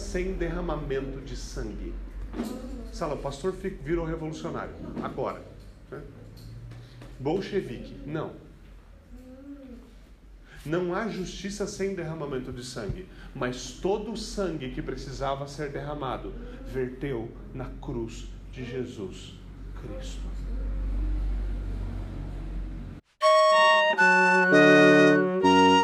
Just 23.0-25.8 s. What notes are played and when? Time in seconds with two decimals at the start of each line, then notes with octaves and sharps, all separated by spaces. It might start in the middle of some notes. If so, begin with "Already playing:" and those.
23.22 D#5 C#6
23.54 A#5
23.98 F#3 A5 F#6
24.52 D3 D#5
25.44 F#2 A#4 A#5